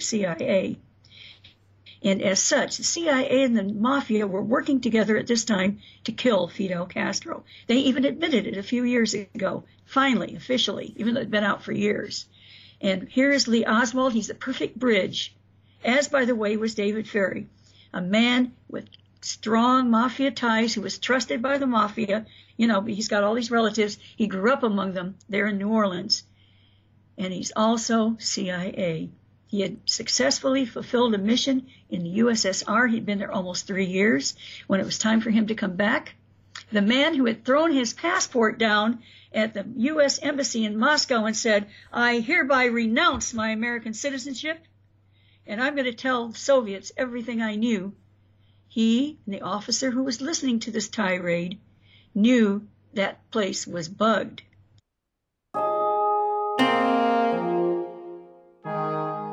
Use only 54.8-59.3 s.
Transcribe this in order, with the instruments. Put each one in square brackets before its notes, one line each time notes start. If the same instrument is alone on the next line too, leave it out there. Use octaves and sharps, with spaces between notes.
[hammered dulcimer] G#4 D#5 A5
[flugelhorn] A#3 [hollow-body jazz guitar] C4
[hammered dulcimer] F3
[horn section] D#3 G#3 G#4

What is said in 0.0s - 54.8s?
CIA. And as such, the CIA and the mafia were working together at this time to kill Fidel Castro. They even admitted it a few years ago, finally, officially, even though it had been out for years. And here is Lee Oswald. He's the perfect bridge, as by the way was David Ferrie, a man with strong mafia ties He was trusted by the mafia. You know, he's got all these relatives. He grew up among them there in New Orleans. And he's also CIA. He had successfully fulfilled a mission in the USSR. He'd been there almost three years. When it was time for him to come back, the man who had thrown his passport down at the U.S. Embassy in Moscow and said, I hereby renounce my American citizenship and I'm going to tell Soviets everything I knew. He and the officer who was listening to this tirade knew that place was bugged.